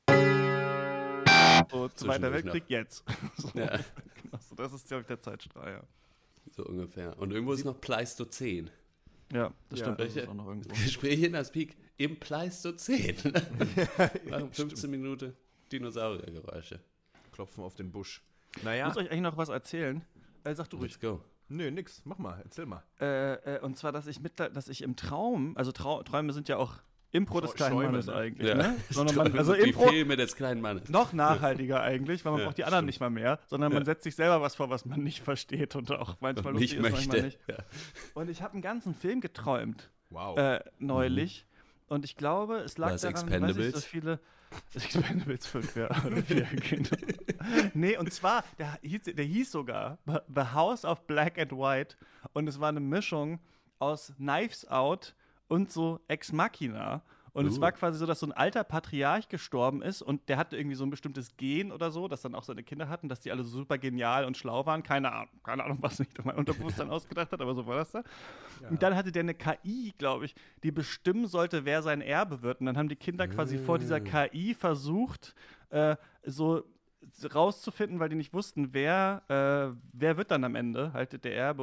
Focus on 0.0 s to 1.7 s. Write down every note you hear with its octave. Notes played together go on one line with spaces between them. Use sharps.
C#3 G3 B6
E2 G5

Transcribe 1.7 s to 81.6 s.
so Zweiter Weltkrieg jetzt. So, Ja, genau, so, das ist, glaube ich, der Zeitstrahl, ja. So ungefähr. Und irgendwo ist noch Pleistozän. Ja, das Ja, stimmt. Das ist auch noch irgendwo. Gespräche in das Peak im Pleistozän. Machen 15 Minuten Dinosauriergeräusche. Klopfen auf den Busch. Ich Naja, muss euch eigentlich noch was erzählen. Äh, sag du ruhig. Let's go. nö, nix. Mach mal, erzähl mal. Äh, äh, und zwar, dass ich mit, dass ich im Traum, also Trau Träume sind ja auch Impro des Schäume, kleinen Mannes ne? eigentlich, Ja. ne? Sondern man, also die Impro Filme des kleinen Mannes. noch nachhaltiger eigentlich, weil man Ja, braucht die anderen stimmt. nicht mal mehr, sondern man Ja. setzt sich selber was vor, was man nicht versteht und auch manchmal Und nicht ist, manchmal möchte. nicht. Ja. Und ich habe einen ganzen Film geträumt Wow. äh, neulich. Und ich glaube, es lag es daran, Expendables? sich so viele Expendables 5, ja, oder 4, genau. Nee, und zwar, der hieß, der hieß sogar The House of Black and White und es war eine Mischung aus Knives Out und so Ex Machina. Und es Uh. war quasi so, dass so ein alter Patriarch gestorben ist und der hatte irgendwie so ein bestimmtes Gen oder so, dass dann auch seine Kinder hatten, dass die alle so super genial und schlau waren. Keine Ahnung, keine Ahnung, was sich da mein Unterbewusstsein ausgedacht hat, aber so war das da. Und dann hatte der eine KI, glaube ich, die bestimmen sollte, wer sein Erbe wird. Und dann haben die Kinder quasi vor dieser KI versucht, äh, so rauszufinden, weil die nicht wussten, wer, äh, wer wird dann am Ende halt der Erbe